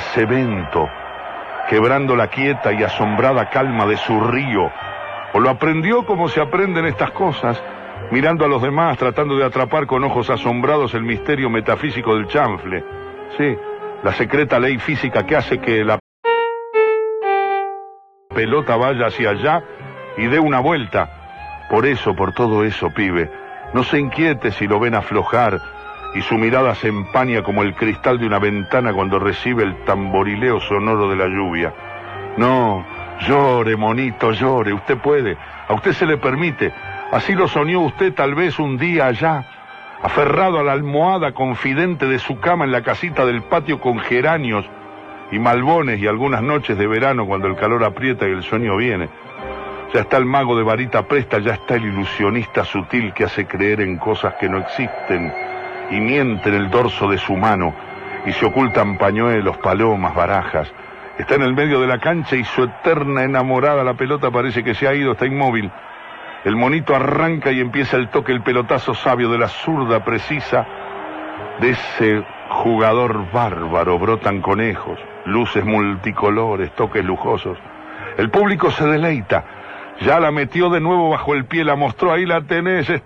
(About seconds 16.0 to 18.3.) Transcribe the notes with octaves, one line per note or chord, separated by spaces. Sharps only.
A#4
A4
G4